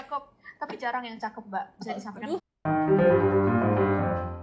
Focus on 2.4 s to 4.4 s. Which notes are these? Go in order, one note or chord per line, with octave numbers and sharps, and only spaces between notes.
D#3
G3
F3
G2
G2
G2
A#2
G#2
G2
F2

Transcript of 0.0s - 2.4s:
cakep, tapi jarang yang cakep mbak, bisa disampaikan aduh.